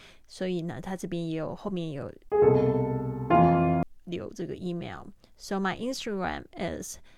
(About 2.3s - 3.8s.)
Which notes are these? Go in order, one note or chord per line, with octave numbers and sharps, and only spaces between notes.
G#4
C2 B2 A4
F2 E3 F4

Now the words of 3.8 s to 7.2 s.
留这个 email。So my Instagram is